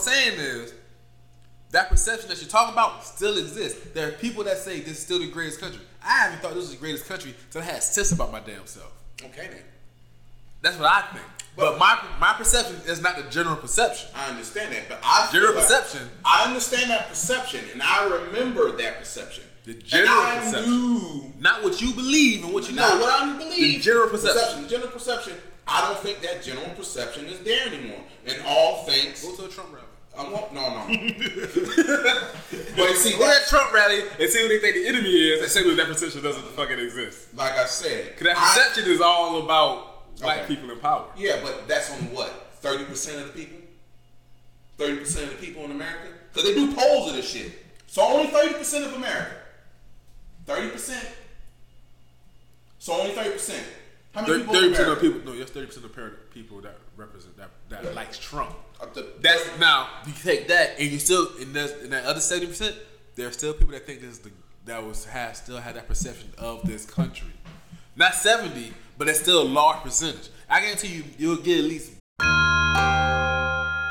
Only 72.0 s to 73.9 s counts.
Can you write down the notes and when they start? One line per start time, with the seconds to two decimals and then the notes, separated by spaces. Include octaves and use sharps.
72.20 D#2 C6 F6 G#6 D#7
72.75 G4 C5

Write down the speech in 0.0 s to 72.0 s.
saying is that perception that you're talking about still exists. There are people that say this is still the greatest country. I haven't thought this was the greatest country until I had sense about my damn self. Okay then. That's what I think. But, my my perception is not the general perception. I understand that, but I General like- perception. I understand that perception, and I remember that perception. The and general I perception. knew Not what you believe and what you not know. what I believe. The general perception. The general perception. I don't think that general perception is there anymore. And all things, Go to a Trump rally. I won't, no, no. but you see, Go that, Trump rally and see what they think the enemy is and say that that perception doesn't fucking exist. like I said, Because that I- perception is all about black Okay. people in power. Yeah, but that's on what thirty percent of the people. Thirty percent of the people in America, because they do polls of this shit. So only thirty percent of America. Thirty percent. So only thirty percent. How many people? Thirty percent of people, no, yes, thirty percent of people that represent that that likes Trump. That's now you take that and you still in that in that other seventy percent, there are still people that think this is the that was has still had that perception of this country. Not seventy, but it's still a large percentage. I guarantee you, you'll get at least